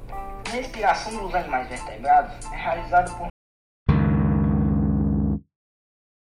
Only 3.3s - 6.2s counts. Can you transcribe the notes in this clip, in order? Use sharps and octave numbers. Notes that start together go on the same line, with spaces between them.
C#2 F#2 D#3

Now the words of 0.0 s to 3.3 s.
A respiração dos animais vertebrados é realizada por